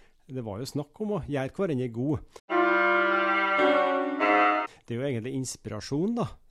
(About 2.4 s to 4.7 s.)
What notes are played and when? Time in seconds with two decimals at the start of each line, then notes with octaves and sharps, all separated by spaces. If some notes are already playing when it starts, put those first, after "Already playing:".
2.51 G3 E4 F4
3.59 C#4 D4 F#4
4.20 G#2 D#4 E5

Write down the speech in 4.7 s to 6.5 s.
Det er jo egentlig inspirasjon da,